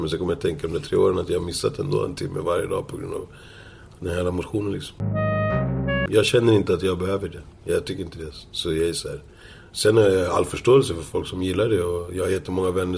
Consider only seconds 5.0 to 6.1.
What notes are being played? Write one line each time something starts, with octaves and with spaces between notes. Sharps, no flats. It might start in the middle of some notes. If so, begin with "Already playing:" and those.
Already playing: A1 G#2 D#3 F#3
D#5
C2 C3 F#3
C#5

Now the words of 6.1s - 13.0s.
Jag känner inte att jag behöver det. Jag tycker inte det. Så jag är så här. Sen har jag all förståelse för folk som gillar det och jag har jättemånga vänner